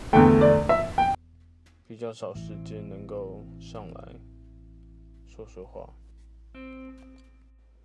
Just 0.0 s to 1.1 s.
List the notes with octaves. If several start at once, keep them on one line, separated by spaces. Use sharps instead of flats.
E2 D3 A3 G5
D5
E5
G5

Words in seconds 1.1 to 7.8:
比较少时间能够上来说说话。